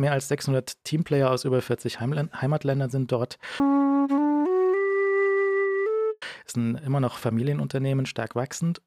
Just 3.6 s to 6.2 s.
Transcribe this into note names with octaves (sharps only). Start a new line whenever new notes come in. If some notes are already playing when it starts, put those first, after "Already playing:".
Already playing: C#4
C#4
D4
F#4
G4
A4